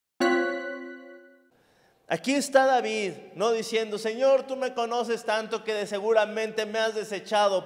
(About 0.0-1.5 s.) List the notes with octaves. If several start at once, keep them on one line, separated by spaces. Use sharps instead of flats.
C4 F4 C#5 F#6 B6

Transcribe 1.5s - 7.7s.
Aquí está David, no diciendo, Señor, tú me conoces tanto que seguramente me has desechado